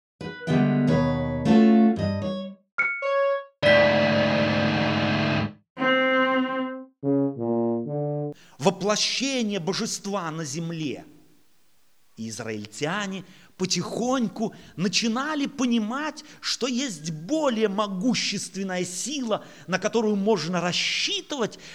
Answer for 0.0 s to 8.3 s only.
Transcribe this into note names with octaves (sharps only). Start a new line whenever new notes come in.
B4
D3 G3 G#3 B3 E5 G5
D#2 B2 B4 C#5
A3 C#4 F4 F#4 A4
G2 D#5
C#5
F6 C#7
C#5
D2 G#2 D5 B6
C4
C#3
A#2
D3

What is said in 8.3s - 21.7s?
воплощение божества на земле. И израильтяне потихоньку начинали понимать, что есть более могущественная сила, на которую можно рассчитывать,